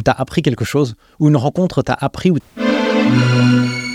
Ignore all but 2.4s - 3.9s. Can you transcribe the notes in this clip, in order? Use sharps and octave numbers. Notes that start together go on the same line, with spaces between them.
A3 B3 D4 C5
B2 B3 B4 F6
C#7